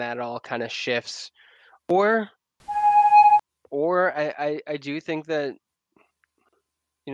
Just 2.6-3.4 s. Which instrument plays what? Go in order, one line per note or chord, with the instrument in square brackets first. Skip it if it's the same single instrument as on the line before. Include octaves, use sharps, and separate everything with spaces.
[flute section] G#5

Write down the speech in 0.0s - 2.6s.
that all kind of shifts. Or